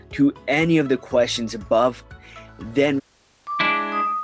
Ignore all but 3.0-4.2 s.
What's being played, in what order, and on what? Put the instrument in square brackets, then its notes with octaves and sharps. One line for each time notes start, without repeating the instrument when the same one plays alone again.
[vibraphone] D6
[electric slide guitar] G#3 D4 E4
[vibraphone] D#6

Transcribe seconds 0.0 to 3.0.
to any of the questions above, then